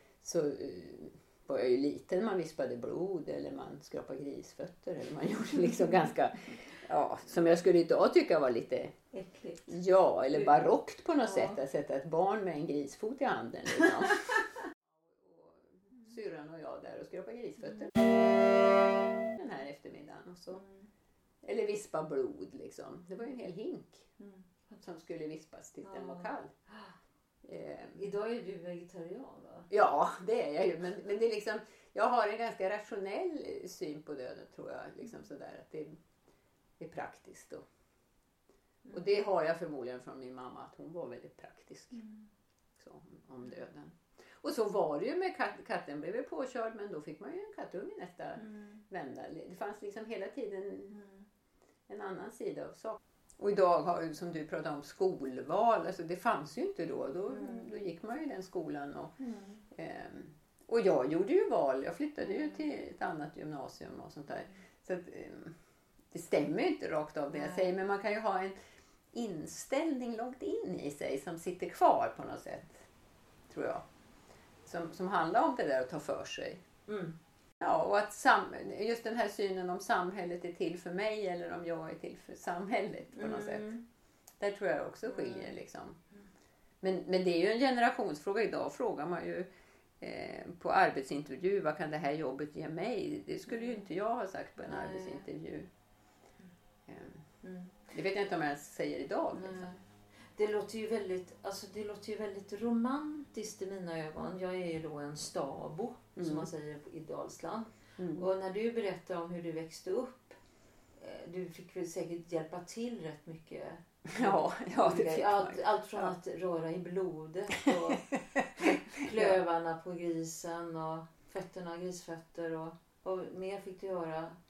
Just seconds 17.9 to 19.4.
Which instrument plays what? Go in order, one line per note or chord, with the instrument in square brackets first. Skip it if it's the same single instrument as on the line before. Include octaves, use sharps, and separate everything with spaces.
[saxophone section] G3 [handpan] A#3 [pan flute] E5